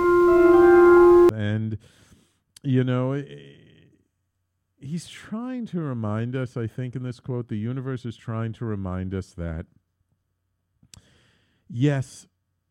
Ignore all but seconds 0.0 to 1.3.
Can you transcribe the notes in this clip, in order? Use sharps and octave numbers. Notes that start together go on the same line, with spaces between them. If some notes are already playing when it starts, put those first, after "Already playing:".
Already playing: F4 F5
E4 E5
F4 F5
G#4 G#5
G4 G5
F4 F5
G#4 G#5
G#4 G#5
G#4 G#5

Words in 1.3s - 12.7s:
And, you know, he's trying to remind us, I think, in this quote, the universe is trying to remind us that, yes,